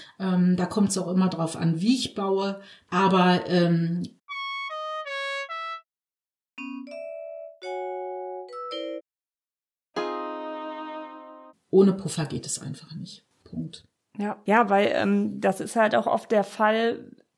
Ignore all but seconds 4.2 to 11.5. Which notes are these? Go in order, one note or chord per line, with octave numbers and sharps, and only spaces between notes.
C#6
D#5
C#5
E5
B3 C#4
D5 E5
F#4 C#5 F#5 G#5
B4 E6
E4 A#4 C5 D5
C4 D#4 F4 G#4 D#5